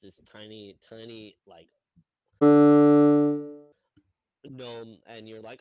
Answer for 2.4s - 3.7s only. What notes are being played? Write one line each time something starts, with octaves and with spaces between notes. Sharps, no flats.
D3